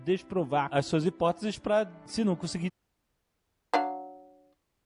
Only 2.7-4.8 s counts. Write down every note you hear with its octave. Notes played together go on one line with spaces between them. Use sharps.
F#3 D4 F5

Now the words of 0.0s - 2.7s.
desprovar as suas hipóteses para, se não conseguir